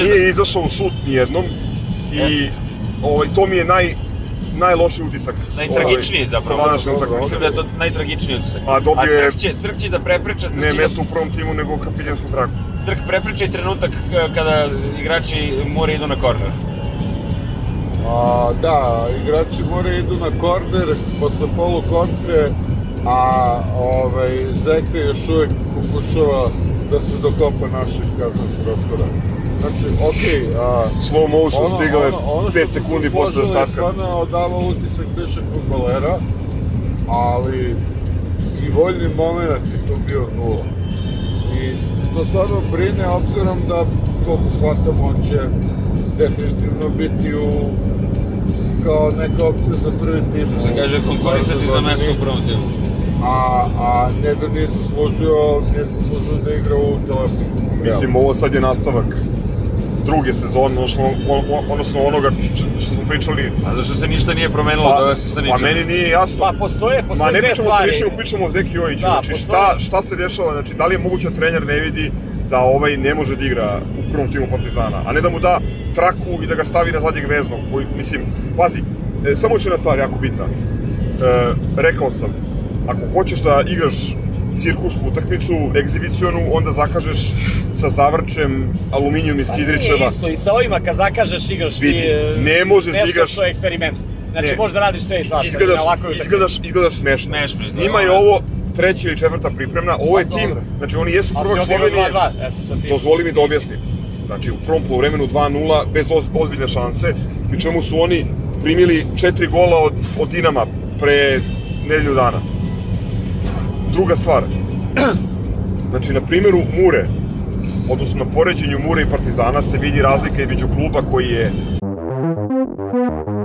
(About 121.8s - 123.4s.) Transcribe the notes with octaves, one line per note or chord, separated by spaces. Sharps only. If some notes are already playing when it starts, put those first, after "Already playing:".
G2
E2
C3
E3
G#2
C4
F1
G2
B3
D#2
G#2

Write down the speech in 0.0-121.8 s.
Nije izašao u šut nijednom i ovaj, to mi je naj, najlošiji utisak. Najtragičniji ovaj, zapravo. Sa današnje Dobro, utakmice. Mislim da je to najtragičniji utisak. A dobio je- crkće, crkće da prepriča, Ne crkće, mesto u prvom timu, nego kapitensku traku. crk prepriča i trenutak k- kada igrači mora idu na korner. A, da, igrači moraju idu na korner posle polu kontre, a ovaj, Zeka još uvek pokušava da se dokopa naših kaznog prostora. Znači, okej, a, Slow motion stigao je 5 što sekundi su posle složili ostatka. Stvarno je odavao utisak bivšeg futbolera, ali i voljni moment je tu bio nula. I to stvarno brine, obzirom da, koliko shvatam, on će definitivno biti u kao neka opcija za prvi tim. Što se kaže, konkurisati za mesto u prvom timu. A, a ne da nije zaslužio, nije zaslužio da igra u telefonu. Mislim, ovo sad je nastavak druge sezone, odnosno, on- on- odnosno onoga što smo pričali. A zašto se ništa nije promenilo, doveo se sa pa ničim? meni nije jasno. Pa postoje, Ma postoje ne dve pričamo se stvari. više, pričamo o Zeki Jojiću. Da, znači, postoje- šta, šta se dešava? Znači, da li je moguće da trener ne vidi da ovaj ne može da igra u prvom timu Partizana, a ne da mu da traku i da ga stavi na zadnjeg veznog, koji, mislim, pazi, e, samo još jedna stvar jako bitna. E, rekao sam, ako hoćeš da igraš cirkusku utakmicu, egzibicionu, onda zakažeš sa zavrčem aluminijum iz Pa Kidričeva. nije isto, i sa ovima kad zakažeš igraš ti... Vidi, e, ne možeš da nešto igraš- što je eksperiment. Znači, Ne. možeš da radiš sve i svašta. izgledaš, izgledaš, izgledaš smešno. Smešno izgleda, Njima je da. ovo treća ili četvrta pripremna, ovo je Pa, tim, dobro. znači oni jesu prvak Slovenije, 2-2, eto sa tim. dozvoli mi da objasnim. Znači u prvom poluvremenu 2-0, bez oz, ozbiljne šanse, pri čemu su oni primili četiri gola od, od Dinama pre nedelju dana. Druga stvar, znači na primjeru Mure, odnosno na poređenju Mure i Partizana se vidi razlika između kluba koji je